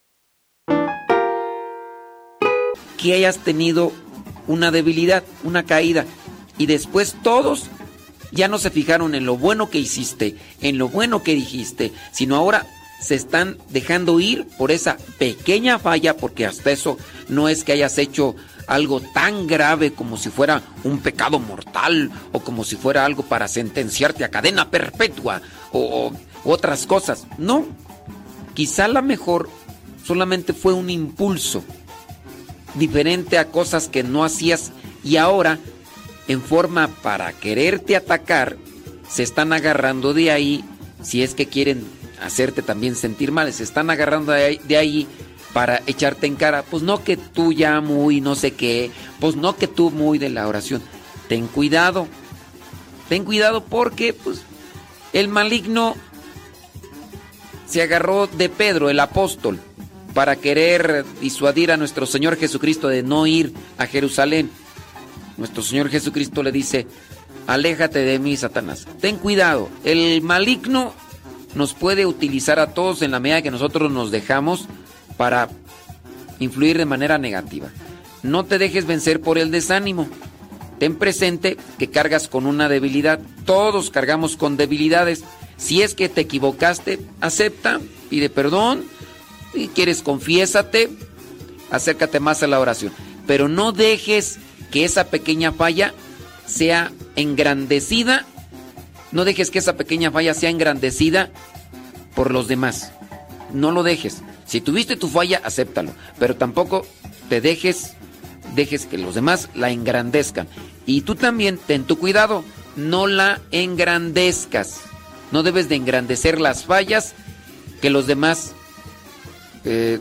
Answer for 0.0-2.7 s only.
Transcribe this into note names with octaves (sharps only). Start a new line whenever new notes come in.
E3 D4
G#5
F4 G4 A#4
G#4 B4